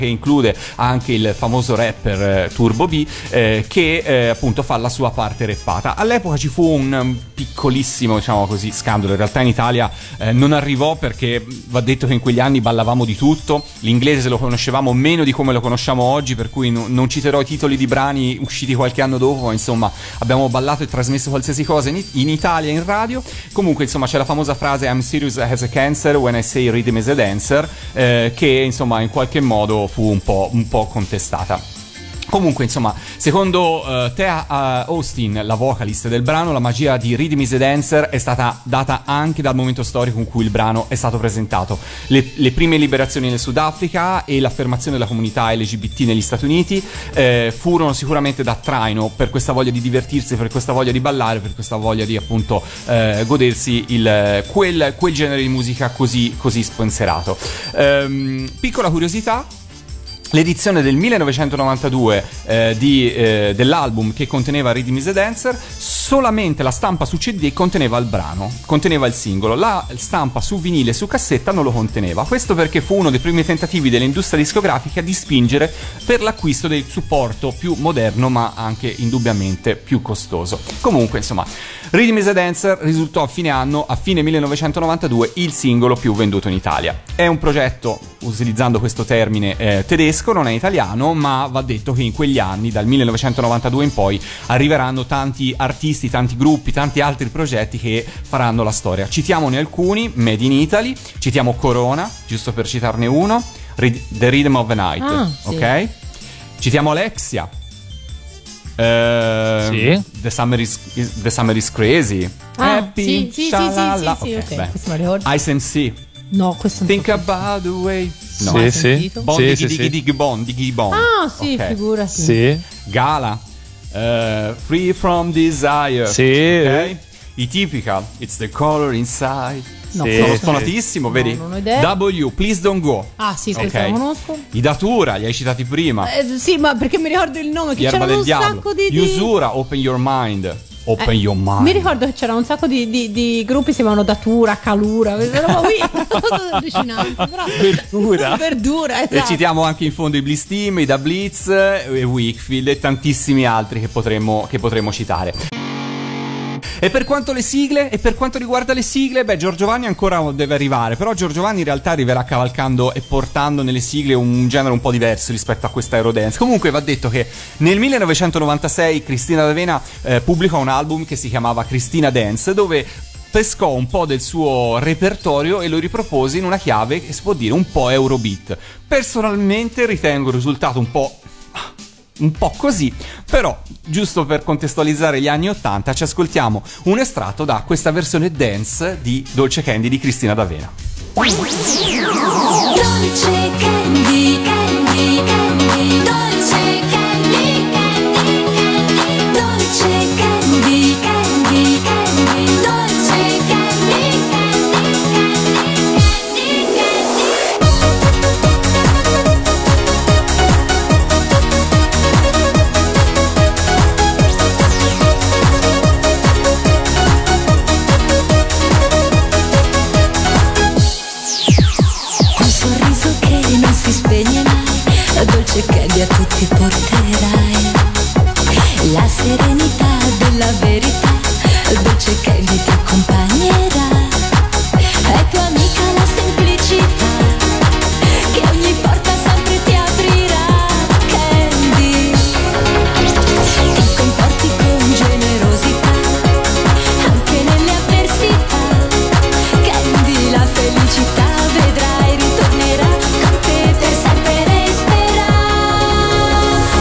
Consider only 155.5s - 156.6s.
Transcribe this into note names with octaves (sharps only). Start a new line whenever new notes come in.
C#3 A#3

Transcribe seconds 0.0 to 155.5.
che include anche il famoso rapper eh, Turbo B, eh, che eh, appunto fa la sua parte rappata. All'epoca ci fu un um, piccolissimo, diciamo così, scandalo. In realtà in Italia eh, non arrivò perché va detto che in quegli anni ballavamo di tutto, l'inglese lo conoscevamo meno di come lo conosciamo oggi, per cui no- non citerò i titoli di brani usciti qualche anno dopo, ma insomma abbiamo ballato e trasmesso qualsiasi cosa in, in Italia in radio. Comunque insomma c'è la famosa frase I'm serious as a cancer when I say rhythm is a dancer, eh, che insomma in qualche modo fu un po', un po' contestata. Comunque, insomma, secondo eh, Thea eh, Austin, la vocalist del brano, la magia di Rhythm is a Dancer è stata data anche dal momento storico in cui il brano è stato presentato. Le, le prime liberazioni nel Sudafrica e l'affermazione della comunità LGBT negli Stati Uniti eh, furono sicuramente da traino per questa voglia di divertirsi, per questa voglia di ballare, per questa voglia di appunto eh, godersi il- quel, quel genere di musica così, così spenserato. Ehm, piccola curiosità, L'edizione del 1992 eh, di, eh, dell'album che conteneva Rhythm is a Dancer, solamente la stampa su CD conteneva il brano, conteneva il singolo. La stampa su vinile e su cassetta non lo conteneva. Questo perché fu uno dei primi tentativi dell'industria discografica di spingere per l'acquisto del supporto più moderno, ma anche indubbiamente più costoso. Comunque, insomma, Rhythm is a Dancer risultò a fine anno, a fine 1992, il singolo più venduto in Italia. È un progetto, utilizzando questo termine eh, tedesco, non è italiano, ma va detto che in quegli anni, dal 1992 in poi, arriveranno tanti artisti, tanti gruppi, tanti altri progetti che faranno la storia. Citiamone alcuni, Made in Italy, citiamo Corona, giusto per citarne uno, The Rhythm of the Night, Ah, sì. ok? Citiamo Alexia. Ehm, Sì. The, Summer is, is- The Summer is Crazy. Ah, Happy, sì, sì, sì, shalala. sì, sì, sì, ok, beh. questo me lo ricordo. Ice and Sea. No, questo non Think so. about the way. No. Sì, sì. Bon Sì, diggy sì, diggy sì. diggy bon, diggy bon. Ah, sì, Ok. figurati. Sì. Gala. Eh, free from desire. Sì. Ok? I typical. It's the color inside. No, Sì, Sono sì. stonatissimo, No, vedi? non ho idea. W, please don't go. Ah, sì, questo Ok. lo conosco. I Datura, li hai citati prima. Eh, sì, ma perché mi ricordo il nome? Che Erba c'erano un Diavolo. sacco di. di- Usura, open your mind. Open Eh, your mind. Mi ricordo che c'era un sacco di, di- di gruppi si chiamavano Datura, Calura, questa roba qui, cosa allucinante, però Verdura. verdura, E esatto. citiamo anche in fondo i Bliss Team, i Da Blitz, e Wickfield e tantissimi altri che potremmo, che potremmo citare.